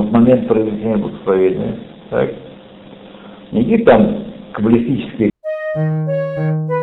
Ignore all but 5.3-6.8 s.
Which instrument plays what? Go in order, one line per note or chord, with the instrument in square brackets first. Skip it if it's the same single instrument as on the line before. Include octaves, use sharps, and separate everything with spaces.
[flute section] D#5
[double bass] D#3
[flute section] C#5
[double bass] D#3
[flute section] B4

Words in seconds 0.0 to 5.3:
в момент произнесения благословения, так? Не какие там каббалистические